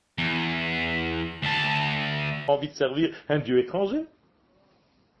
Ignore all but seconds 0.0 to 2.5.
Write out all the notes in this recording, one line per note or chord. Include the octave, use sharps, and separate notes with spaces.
E2
D2 A5